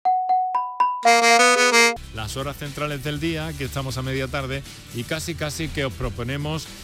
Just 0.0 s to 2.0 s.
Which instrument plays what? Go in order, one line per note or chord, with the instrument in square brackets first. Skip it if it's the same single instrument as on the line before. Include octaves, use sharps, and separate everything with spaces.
[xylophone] F#5
F#5
B5
B5
[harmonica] A#3 [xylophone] F5
[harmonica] A#3
[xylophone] F5
[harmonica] B3
[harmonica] B3 [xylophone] G#4
[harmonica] A#3
[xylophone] F5